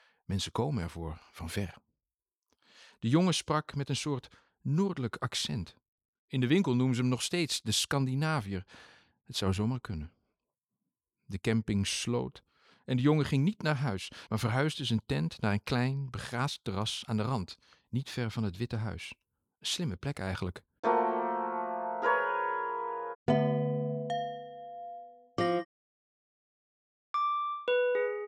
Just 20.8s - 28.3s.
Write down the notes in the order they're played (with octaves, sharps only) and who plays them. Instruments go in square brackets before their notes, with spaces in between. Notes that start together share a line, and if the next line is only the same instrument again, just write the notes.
[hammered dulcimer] F3 A3 A#3 F#4
G#4 A#4 B4 C#5
[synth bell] D3 A3 E5 [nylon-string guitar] B3
[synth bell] F5
[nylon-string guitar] F3 [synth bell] D6 A#6
[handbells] D6
B4
G#4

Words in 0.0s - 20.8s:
Mensen komen ervoor van ver. De jongen sprak met een soort noordelijk accent. In de winkel noemen ze hem nog steeds de Scandinaviër. Het zou zomaar kunnen. De camping sloot en de jongen ging niet naar huis, maar verhuisde zijn tent naar een klein, begraasd terras aan de rand, niet ver van het Witte Huis. Een slimme plek eigenlijk.